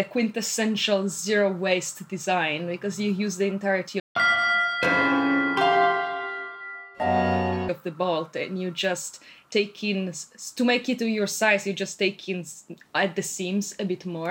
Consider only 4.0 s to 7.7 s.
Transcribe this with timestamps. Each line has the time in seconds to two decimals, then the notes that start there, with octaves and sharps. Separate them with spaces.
4.16 F5 D6 F6 F#6 B6
4.83 F2 A2 C#4 G#4 C5
5.57 G4 F5 C6 D6
7.00 F#2 B3 G4 C#5 D#5 F5 F#5 A5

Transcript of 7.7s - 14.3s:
of the bolt and you just take in to make it to your size you just take in at the seams a bit more